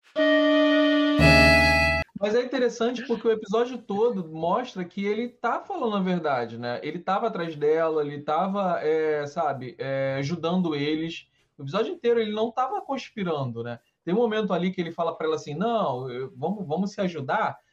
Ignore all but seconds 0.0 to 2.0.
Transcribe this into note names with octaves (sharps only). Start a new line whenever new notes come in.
D4 D#5
D#2 C#3 E5 G#5